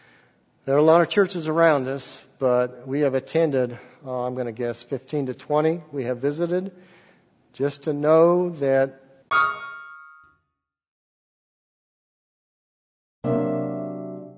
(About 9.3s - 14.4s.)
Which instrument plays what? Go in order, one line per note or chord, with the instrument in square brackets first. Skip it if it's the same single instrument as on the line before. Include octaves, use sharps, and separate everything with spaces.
[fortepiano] C#6 D#6 F6
[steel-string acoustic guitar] C3 F#3 A#3 D4 E5